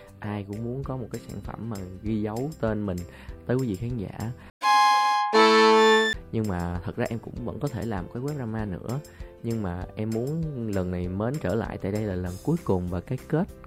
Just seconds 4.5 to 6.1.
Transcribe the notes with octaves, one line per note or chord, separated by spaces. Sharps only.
G#5 C6
A3 E4 A4
A6